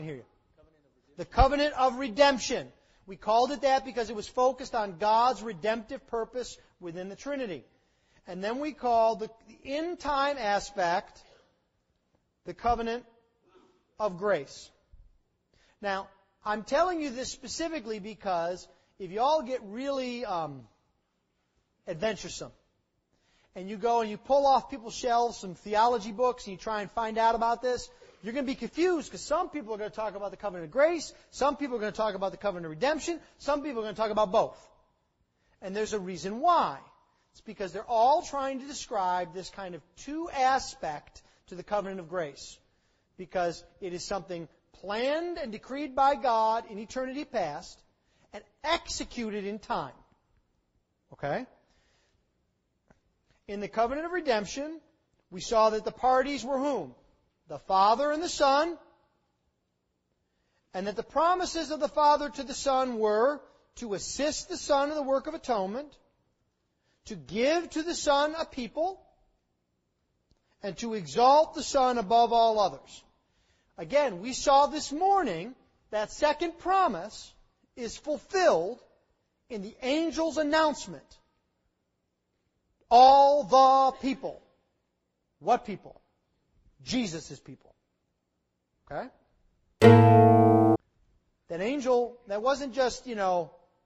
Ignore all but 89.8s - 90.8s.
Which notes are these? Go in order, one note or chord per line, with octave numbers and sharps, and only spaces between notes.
A2 A#3